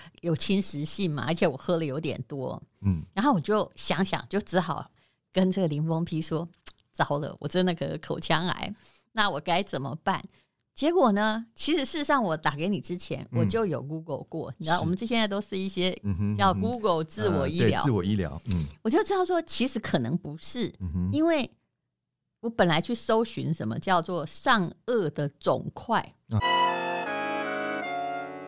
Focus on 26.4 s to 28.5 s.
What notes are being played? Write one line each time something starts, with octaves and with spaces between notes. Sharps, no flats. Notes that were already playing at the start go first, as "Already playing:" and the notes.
Already playing: C3 F3 A#3 B5
A5
G#2 D#3 G#3 C#4 E4 G#5
F#5
F#2 D3 F#3 F5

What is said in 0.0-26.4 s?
有侵蚀性嘛，而且我喝了有点多，嗯，然后我就想想，就只好跟这个林峰批说：“糟了，我真的得口腔癌，那我该怎么办？” 结果呢，其实事实上我打给你之前，我就有 Google 过，嗯、你知道，我们这现在都是一些 叫 Google 自我医疗，嗯、自我医疗，嗯，我就知道说，其实可能不是，因为我本来去搜寻什么叫做上颚的肿块。